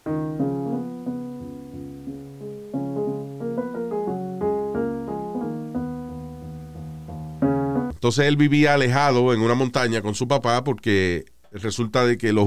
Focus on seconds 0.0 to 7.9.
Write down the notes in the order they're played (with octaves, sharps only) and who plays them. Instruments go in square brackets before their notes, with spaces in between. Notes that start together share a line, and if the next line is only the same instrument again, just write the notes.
[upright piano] C#2 D#3 D#4
C#3 F3 C#4
A#3
F3 B3
C#3 B3
C#2
C#2
C#3
G#3
C#3 F3 C#4
G#3 G#4
C#3
F3 A#3 A#4
B3 B4
F3 A#3 A#4
G#3 G#4
C#3 F#3 F#4
C#2 G#3 G#4
C#2 A#3 A#4
F3 G#3 G#4
B3
D#3 A#3
D#2 B3
D#2
D#2
D#2
D#2
D#2 C#3 C#4
B3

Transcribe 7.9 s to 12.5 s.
Entonces él vivía alejado en una montaña con su papá porque resulta de que los